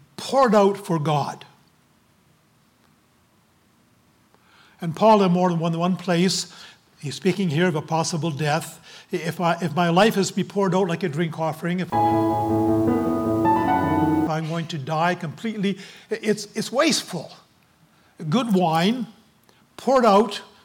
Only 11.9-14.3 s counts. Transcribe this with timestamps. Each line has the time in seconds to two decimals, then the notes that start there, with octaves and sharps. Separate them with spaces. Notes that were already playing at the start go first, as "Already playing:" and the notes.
11.92 A2 G#5 B5
12.11 A2
12.30 A2
12.49 A2
12.68 A2
12.87 B3
13.06 B3
13.25 A2
13.44 F#3 A5
13.56 B5
13.63 F#2 F#5 A5
13.82 D#3
14.01 D#3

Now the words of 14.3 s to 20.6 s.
I'm going to die completely, it's, it's wasteful good wine poured out